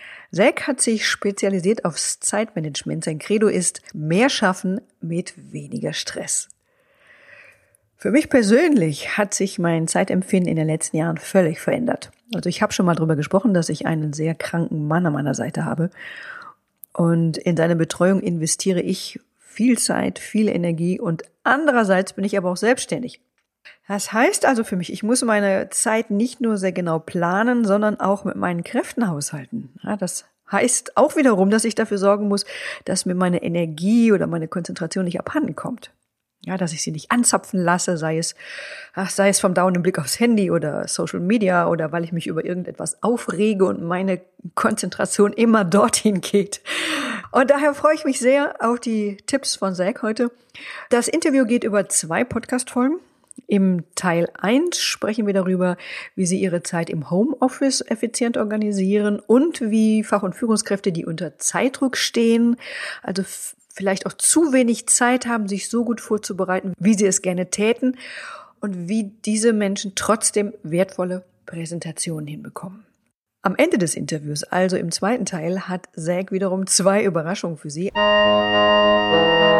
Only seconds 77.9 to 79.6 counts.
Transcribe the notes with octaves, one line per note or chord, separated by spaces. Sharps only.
G#3 A#5
G#2
G#3
G#2
E3
G#3